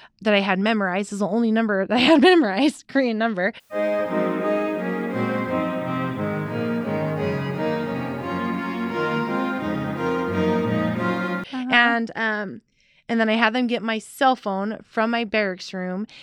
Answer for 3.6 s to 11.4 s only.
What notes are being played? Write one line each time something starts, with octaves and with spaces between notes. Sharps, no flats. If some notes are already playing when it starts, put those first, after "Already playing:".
G#3 D#4 G#4 C5 D#5
F#2 F3 G#3 C4 D#4
G#3 D#4 G#4 D#5
F#3 A#3 C#4 G#4
A#2 G#3 C4 F#4 C5
F#2 F3 C4 D#4
C3 F3 C4
G#2 D#3 G#3
A#2 F3 A#3 D#4
G#2 D#3 G#3 C#4
F#2 C#3 G#3 C#4 G#4
D#3 A#3 D#4
F2 C3 F3 A#3 C#4
F#2 F3 A#3 C#4 F4
F#3 A#3 C#4 F4
D#3 A#3 F4 A#4
G#3 C4 F4
F2 C#3 G#3 D#4
F3 C4 F4 A#4
F#2 F3 A#3 D#4 A#4
A#2 F3 G#3 D#4
F#3 C#4 F4 C5